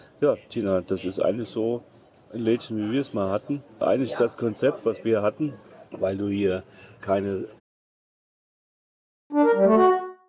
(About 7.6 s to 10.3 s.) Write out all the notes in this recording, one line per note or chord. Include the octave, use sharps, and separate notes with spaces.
D4
A#4
G3
A3
F#4